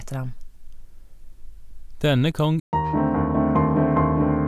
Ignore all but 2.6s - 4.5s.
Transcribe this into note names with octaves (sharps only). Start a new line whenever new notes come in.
D#2 A#5
D3 A3 C4
D#2
D3 A3 C4
D#2 C6
D3 A3 C4
D#2 C6
D3 A3 C4